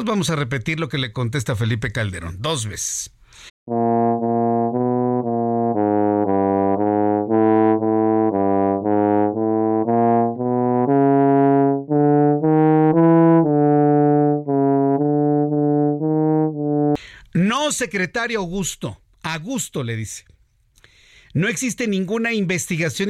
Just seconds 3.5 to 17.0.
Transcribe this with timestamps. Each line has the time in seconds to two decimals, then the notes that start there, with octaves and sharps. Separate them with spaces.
3.70 A#2
4.21 A#2
4.73 B2
5.24 A#2
5.75 G#2
6.26 G2
6.77 G#2
7.29 A2
7.81 A2
8.32 G2
8.83 G#2
9.35 A2
9.86 A#2
10.37 B2
10.88 C#3
11.90 D3
12.42 D#3
12.93 E3
13.45 D3
14.48 C#3
14.98 D3
15.49 D3
16.01 D#3
16.52 D3